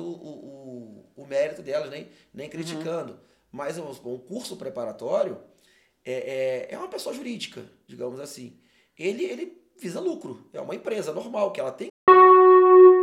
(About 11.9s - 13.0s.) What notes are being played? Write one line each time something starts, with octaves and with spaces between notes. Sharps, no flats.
F#4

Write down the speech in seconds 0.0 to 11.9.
o, o, o, mérito delas, nem, nem criticando, uhum. mas o, o, curso preparatório é, é, é uma pessoa jurídica, digamos assim. Ele, ele visa lucro, é uma empresa normal, que ela tem